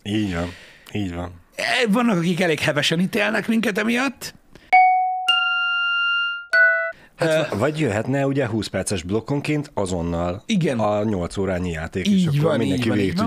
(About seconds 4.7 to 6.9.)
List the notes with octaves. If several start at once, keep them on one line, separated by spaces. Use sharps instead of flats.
F#5
F6 F7
E5 F#6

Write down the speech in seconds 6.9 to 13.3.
Hát, vagy jöhetne ugye 20 perces blokkonként azonnal Igen. a 8 órányi játék, Így és akkor van, mindenki így van, végig így van.